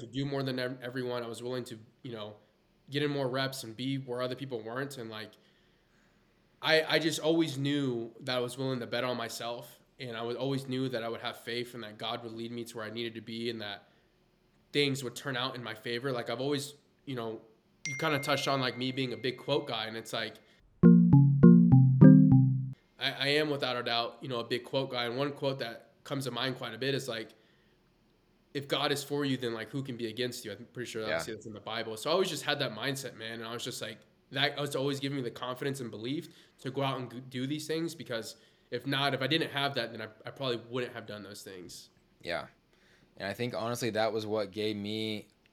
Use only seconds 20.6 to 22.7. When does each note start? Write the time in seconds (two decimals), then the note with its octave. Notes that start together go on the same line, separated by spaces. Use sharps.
20.83 F3 A#3
21.13 C#3
21.43 F3 A#3
21.72 C3
22.01 D#3 G3 C4
22.32 C3